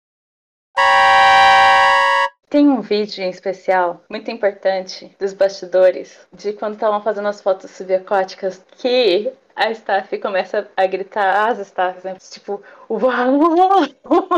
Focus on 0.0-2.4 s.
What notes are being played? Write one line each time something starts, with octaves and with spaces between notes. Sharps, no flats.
C#5 G5 A#5 B5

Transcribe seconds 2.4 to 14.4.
Tem um vídeo em especial, muito importante, dos bastidores, de quando estavam fazendo as fotos subaquáticas, que a staff começa a gritar, as staffs, né? Tipo, uau!